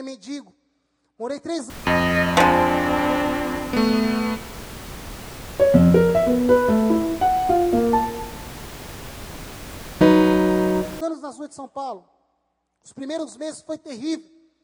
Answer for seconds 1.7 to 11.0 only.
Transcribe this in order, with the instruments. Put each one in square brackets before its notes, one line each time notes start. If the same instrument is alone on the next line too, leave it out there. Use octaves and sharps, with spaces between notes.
[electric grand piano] F2 [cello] D#5
[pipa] F3 G#3 [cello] C4 D4
[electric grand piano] A3 B3
[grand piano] C#5
F2
A#4
E5
B3
B4
A3
E4
F#5
F4
A#3
A5
[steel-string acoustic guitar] F#3 D#4 B4